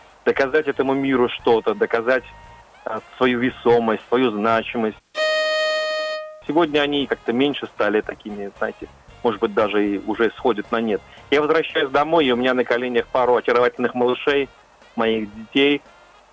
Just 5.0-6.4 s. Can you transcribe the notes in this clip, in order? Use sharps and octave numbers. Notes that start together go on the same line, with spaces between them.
D#5